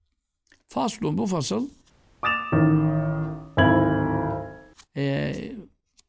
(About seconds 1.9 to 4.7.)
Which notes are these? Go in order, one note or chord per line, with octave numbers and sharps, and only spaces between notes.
D6 D#6 A6 E7 F7
A1 D#3
D1 G#1 E4 G#6 F#7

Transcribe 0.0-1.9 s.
faslun bu fasıl